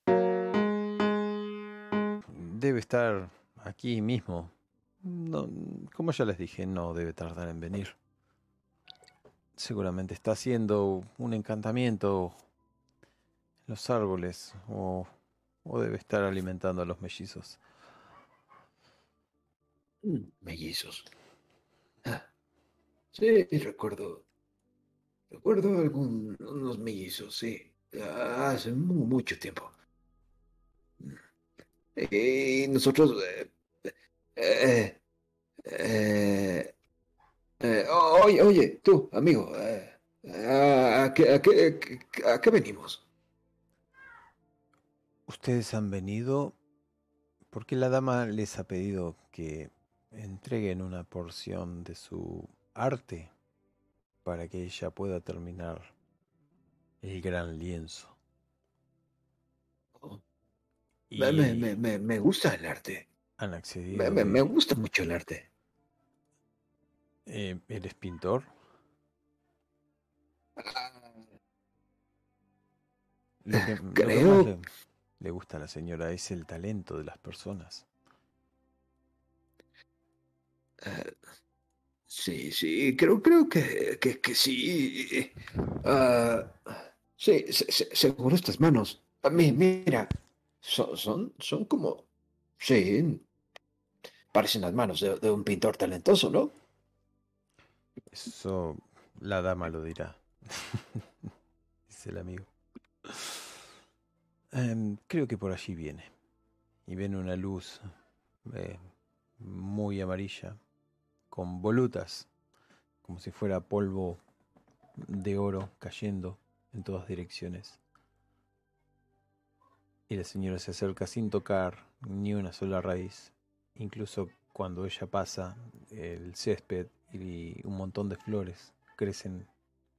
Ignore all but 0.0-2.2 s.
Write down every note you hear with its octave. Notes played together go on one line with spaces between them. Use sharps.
F#3 A#3
G#3
G#3
G#3